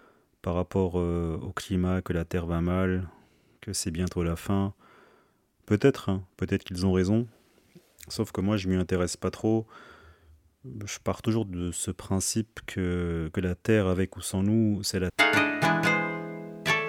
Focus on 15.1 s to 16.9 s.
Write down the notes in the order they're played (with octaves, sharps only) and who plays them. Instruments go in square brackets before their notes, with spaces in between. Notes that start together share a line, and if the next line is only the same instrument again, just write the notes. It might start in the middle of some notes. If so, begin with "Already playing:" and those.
[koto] A3 D#4 G#4 F5 F#5 A5
D4 E4 A4 D5 D#5
E3 G#3 B3 D4 E4
G#3 B3 C5
A4 C#5 D5 E5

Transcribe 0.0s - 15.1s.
par rapport euh, au climat, que la Terre va mal, que c'est bientôt la fin. Peut-être, hein, peut-être qu'ils ont raison. Sauf que moi, je m'y intéresse pas trop. Je pars toujours de ce principe que, la Terre, avec ou sans nous, c'est la